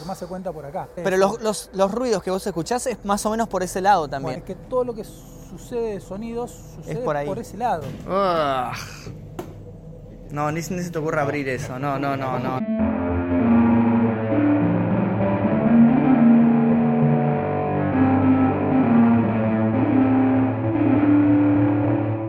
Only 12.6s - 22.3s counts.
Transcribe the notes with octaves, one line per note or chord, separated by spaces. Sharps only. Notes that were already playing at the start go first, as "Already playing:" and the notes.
Already playing: A3
F2
F2
C4
A2 A#3
A2
A2
A2 D4
A2 F3
A2 G3
G2 G3
A3
D3
A#3
D3
C4
D4
C4
D3 A#3
D3
D3
D3
G2
G2
G2 C4
D3 C4
G2
C4
A2 A#3
A2
G3
A3
A2
A2 C4
D4
C4
A2
A2
A2
D4
C4
A2 D4
A2
A2
A2